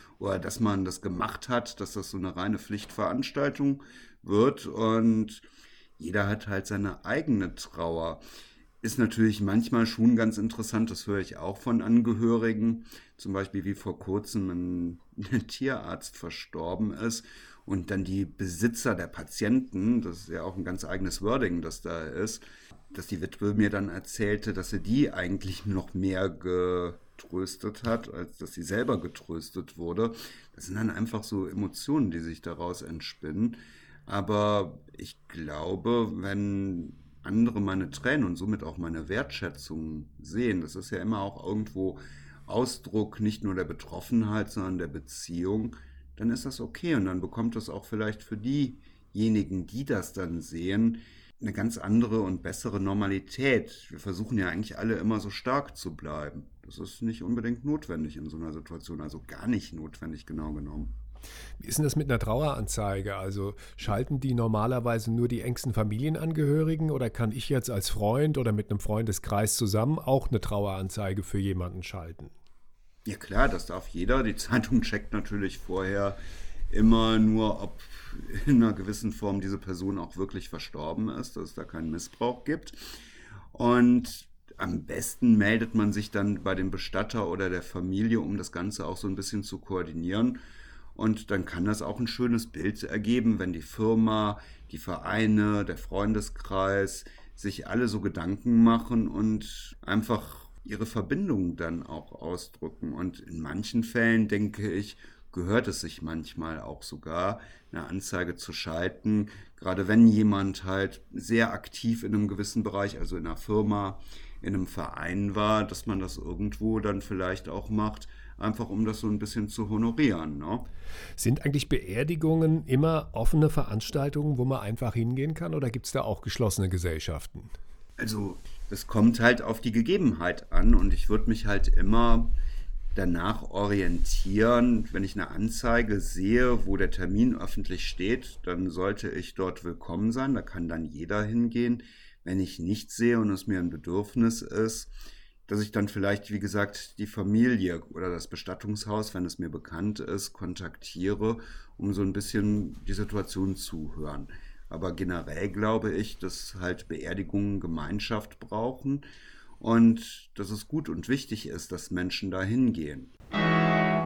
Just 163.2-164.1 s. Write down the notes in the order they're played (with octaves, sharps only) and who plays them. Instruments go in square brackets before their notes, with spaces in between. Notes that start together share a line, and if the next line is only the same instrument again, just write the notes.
[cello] E3 [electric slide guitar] G#3 [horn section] C#4 D#4 F#4 [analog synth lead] E5